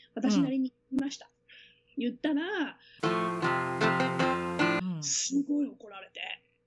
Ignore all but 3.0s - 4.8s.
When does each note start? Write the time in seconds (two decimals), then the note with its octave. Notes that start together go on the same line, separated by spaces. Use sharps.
3.03 A2 F3 A3
3.42 F2 C3 F3
3.81 F2 C3 F3 A3
4.00 C4
4.19 F2 F3 C4
4.59 A2 F3 D4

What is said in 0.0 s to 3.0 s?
私なりに言いました。うん、言ったら、